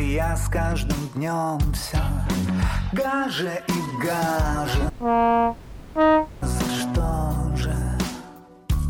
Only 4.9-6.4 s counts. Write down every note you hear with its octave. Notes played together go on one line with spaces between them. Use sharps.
A#3
D#4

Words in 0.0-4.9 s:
я с каждым днем все гаже и гаже